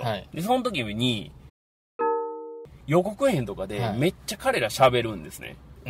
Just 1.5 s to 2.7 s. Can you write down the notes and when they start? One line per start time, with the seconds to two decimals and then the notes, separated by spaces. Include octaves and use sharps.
1.99 D#4 G4 A#4